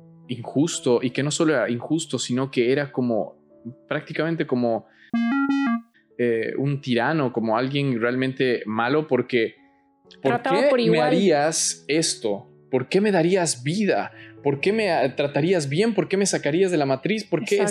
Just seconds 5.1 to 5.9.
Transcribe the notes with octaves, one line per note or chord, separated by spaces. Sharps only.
A#3
C#4
C#4
A#3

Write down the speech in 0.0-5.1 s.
injusto y que no solo era injusto, sino que era como prácticamente como